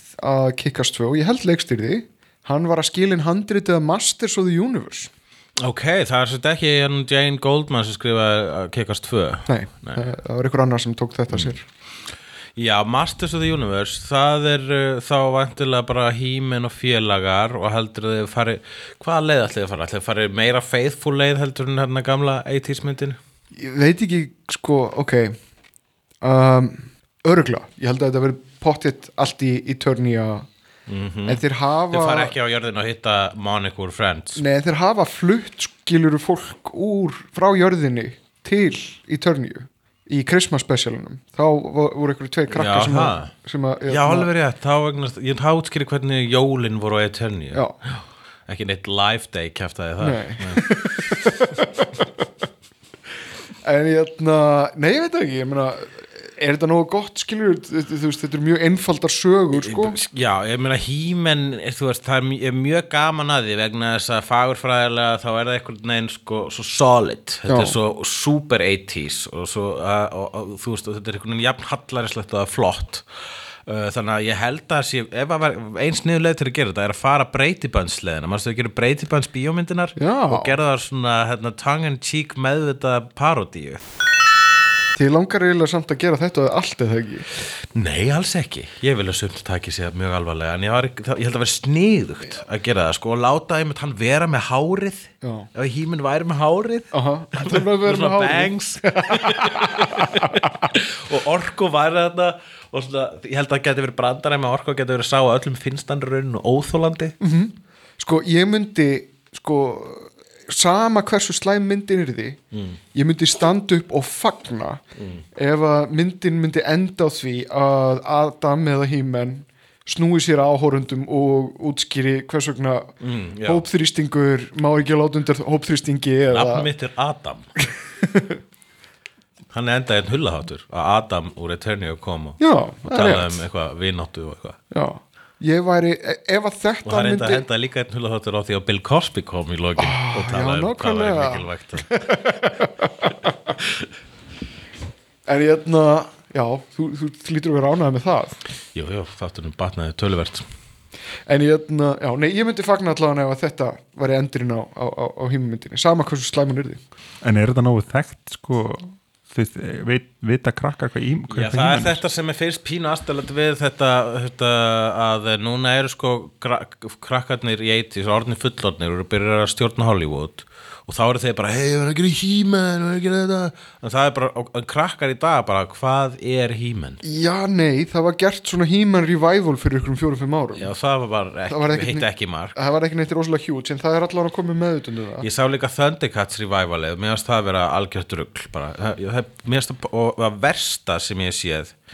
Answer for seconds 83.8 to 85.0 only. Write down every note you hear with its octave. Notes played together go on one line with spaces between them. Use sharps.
F#6
A#6
E7
E6
A6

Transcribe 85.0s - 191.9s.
Þið langar eiginlega samt að gera þetta allt eða ekki? Nei, alls ekki. Ég vil að sumt taki sér mjög alvarlega, en ég, var, ég held að vera sniðugt að gera það, sko, og láta einmitt hann vera með hárið, Já. ef híminn væri með hárið, Aha, það er að vera með hárið. og orku væri þarna og svona, ég held að það geti verið brandara með orku geti verið sá að öllum finnst hann raun og óþólandi Sko, ég myndi sko, sama hversu slæm myndin er því ég myndi standa upp og fagna ef að myndin myndi enda á því að Adam eða Hímen snúi sér áhórundum og útskýri hvers vegna Mm, hópþrýstingur má ekki láta undir hópþrýstingi eða Nafn mitt er Adam Hann er endaðið hullaháttur að Adam úr Eternia kom og, Já, og talaði rétt. um eitthvað vináttu og eitthvað. Já, ég væri, ef að og þetta hann reynda að myndi henda líka einn hulaháttur á því að Bill Cosby kom í lokin og já, talaði um hvað var nákvæmlega. mikilvægt. En ég ætna, já, þú, þú lítur að vera ánægð með það. Jú, jú, þáttunum batnaði töluvert. En ég, na, já, nei, ég myndi fagna allavega ef að þetta væri endurinn á, á, á, á hímumyndinni, sama hversu slæmun er því. En er þetta nógu þekkt sko, veist, veit, vita krakka hvað ím Já, það er þetta sem er fyrst pínu aðstæðlega við þetta, þetta að núna eru sko krak, krakkarnir í 80s orðnir fullorðnir og eru byrjar að stjórna Hollywood og þá eru þeir bara, hei, við erum að gera hímen við erum að gera þetta en það er bara, og, og krakkar í dag bara, hvað er hímen? Já, nei, það var gert svona híman revival fyrir ykkur um fjórum-fimm árum. Já, það var bara Það var ekki, ekkert hitt ekki mark Það var ekki neitt rosalega hjút, en það er allavega að koma með utan það. Ég sá líka Thundercats revivalið mér finnst það að vera algjört. Það- það- mér finnst það, og það versta sem ég séð